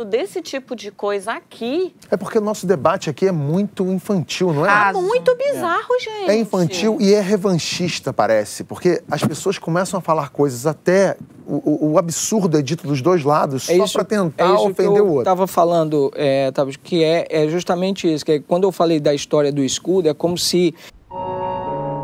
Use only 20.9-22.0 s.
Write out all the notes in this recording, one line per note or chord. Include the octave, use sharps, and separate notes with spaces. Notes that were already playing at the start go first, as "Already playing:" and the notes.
G#1 B2 F#3 A5 A#5
D3 G#3 A3 C#4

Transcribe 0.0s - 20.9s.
desse tipo de coisa aqui. É porque o nosso debate aqui é muito infantil, não é? Ah, É muito bizarro, gente. É infantil e é revanchista, parece, porque as pessoas começam a falar coisas até o, o- o absurdo é dito dos dois lados só para tentar é isso ofender que eu o outro. estava falando, é, tava- que é, é justamente isso. Que é, quando eu falei da história do escudo, é como se